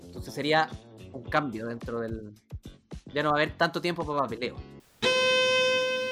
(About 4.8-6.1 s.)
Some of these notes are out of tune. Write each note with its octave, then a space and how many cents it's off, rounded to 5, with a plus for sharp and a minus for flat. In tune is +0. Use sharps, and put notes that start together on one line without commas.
C5 -35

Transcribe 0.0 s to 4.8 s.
Entonces sería un cambio dentro del... Ya no va a haber tanto tiempo para papeleo.